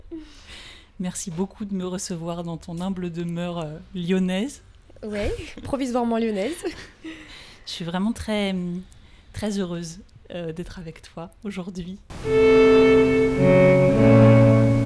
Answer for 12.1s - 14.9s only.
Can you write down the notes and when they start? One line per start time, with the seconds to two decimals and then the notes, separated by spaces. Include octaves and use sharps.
12.26 C3 A4
13.34 C#3 F#3
13.93 A#2 A3 C#4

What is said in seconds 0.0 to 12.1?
Merci beaucoup de me recevoir dans ton humble demeure euh, lyonnaise. Ouais, provisoirement lyonnaise. Je suis vraiment très, très heureuse euh, d'être avec toi aujourd'hui.